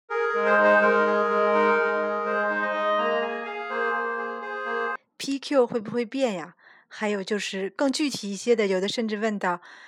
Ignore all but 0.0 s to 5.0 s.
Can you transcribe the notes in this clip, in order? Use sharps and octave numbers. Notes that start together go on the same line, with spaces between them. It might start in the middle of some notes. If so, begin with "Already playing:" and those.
G#4 A#4
A#4
G#3
C5
D#4
C5
G#3 A#4
G#4
G#3
D#4
G#3
G#4
G#3 C5
D#4
D#5
G#3
A#3 A#5
G#4 G#5
G#4 F5
A#3 C5
A#3
G#4
G#4 C5
A#3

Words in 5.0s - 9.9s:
？PQ 会不会变呀？还有就是更具体一些的，有的甚至问到，